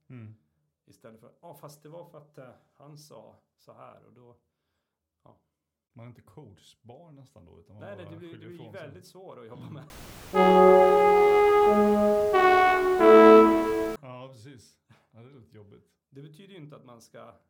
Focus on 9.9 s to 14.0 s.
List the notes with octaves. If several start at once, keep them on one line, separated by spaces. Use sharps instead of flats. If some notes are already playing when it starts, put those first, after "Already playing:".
F#3 G#4
G#4
G#3
F#4
A3 E4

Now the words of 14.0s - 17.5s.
Ja, precis. Ja, det är lite jobbigt. Det betyder ju inte att man ska,